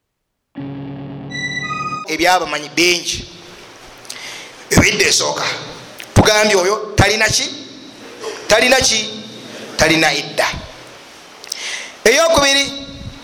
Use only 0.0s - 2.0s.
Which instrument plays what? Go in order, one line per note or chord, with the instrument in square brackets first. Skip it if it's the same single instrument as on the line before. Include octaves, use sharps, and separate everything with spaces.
[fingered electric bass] D1 C#3 C#4
[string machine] B6
D#6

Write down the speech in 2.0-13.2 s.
ebyabamanyi bingi ebidde esooka. Tugambye oyo talina ki? Talina ki? Talina idda. Eyokubiri